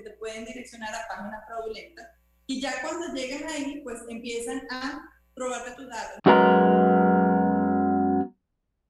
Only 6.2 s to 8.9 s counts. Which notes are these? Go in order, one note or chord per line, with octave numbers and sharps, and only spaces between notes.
F#2 F#3 G#3 B3 A#4